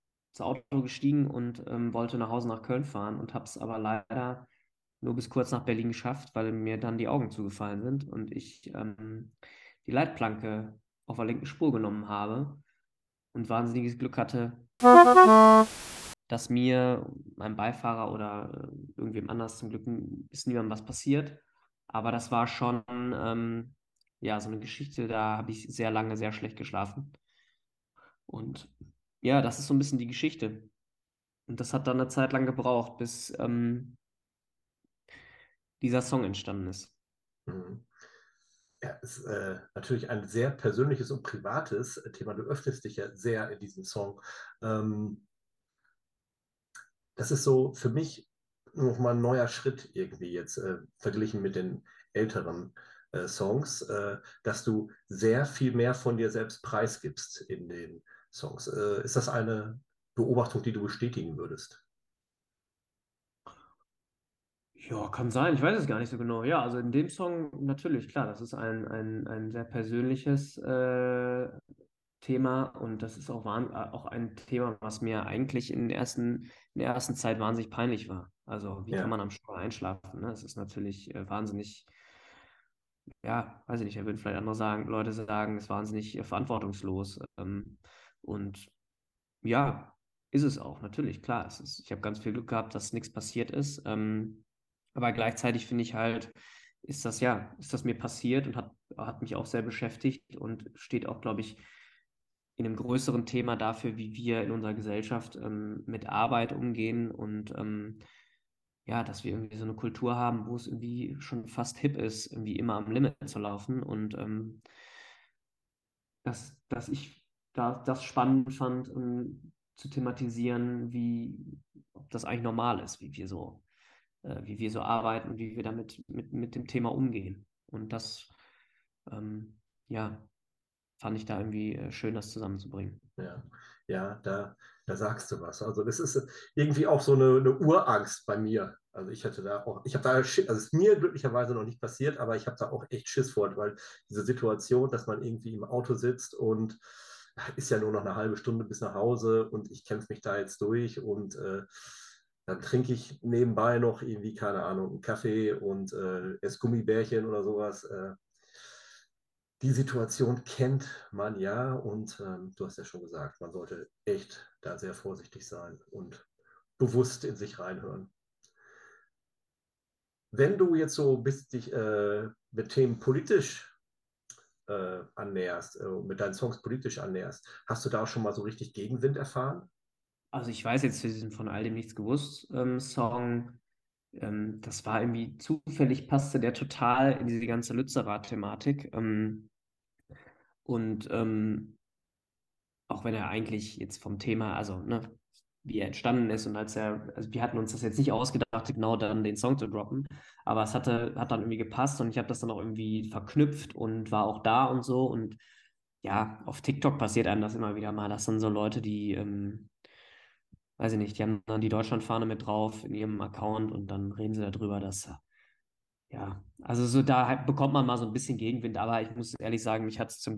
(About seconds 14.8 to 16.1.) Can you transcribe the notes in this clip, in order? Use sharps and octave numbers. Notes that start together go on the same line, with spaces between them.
B3
F4
B3
F#4
A3